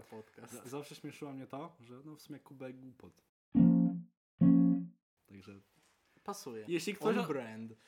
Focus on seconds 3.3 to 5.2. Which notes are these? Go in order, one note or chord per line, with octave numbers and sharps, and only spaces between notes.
F3 A#3 C#4
F3 A#3 C#4